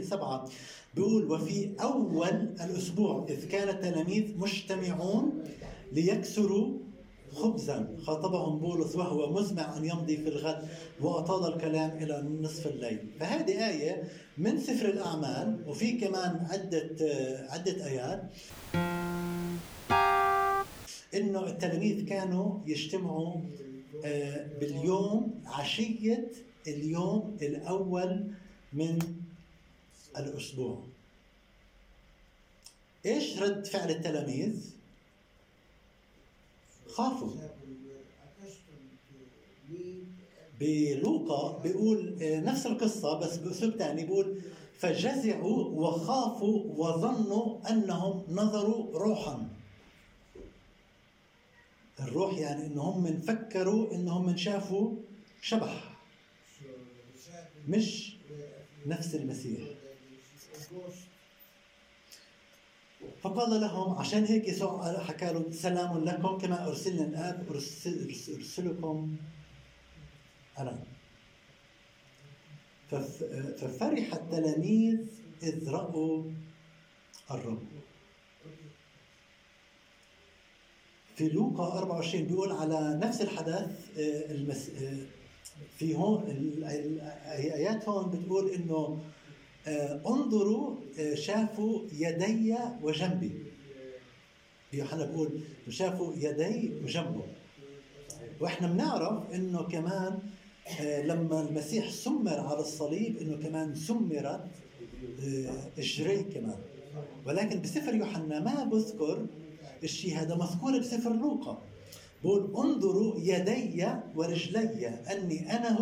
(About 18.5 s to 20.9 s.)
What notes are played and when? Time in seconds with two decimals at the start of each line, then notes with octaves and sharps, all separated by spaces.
18.74 F3
19.90 G4 F5 G#5 A#5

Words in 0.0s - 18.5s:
7 بيقول وفي أول الأسبوع إذ كان التلاميذ مجتمعون ليكسروا خبزا خاطبهم بولس وهو مزمع أن يمضي في الغد وأطال الكلام إلى نصف الليل. فهذه آية من سفر الأعمال وفي كمان عدة آه، عدة آيات